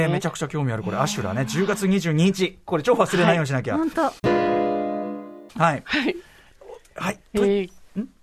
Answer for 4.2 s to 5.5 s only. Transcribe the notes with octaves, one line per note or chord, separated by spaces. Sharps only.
G#3 D4 F4 B4